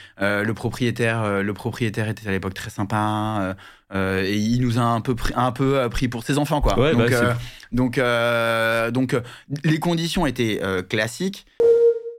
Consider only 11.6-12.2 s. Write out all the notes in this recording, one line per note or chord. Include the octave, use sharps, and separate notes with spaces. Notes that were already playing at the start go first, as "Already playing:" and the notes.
Already playing: A#4